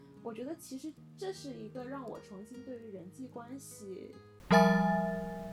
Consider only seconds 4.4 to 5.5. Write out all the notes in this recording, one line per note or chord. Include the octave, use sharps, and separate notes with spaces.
F3 G3 A#4 E5 G#5 A6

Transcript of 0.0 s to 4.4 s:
我觉得其实这是一个让我重新对于人际关系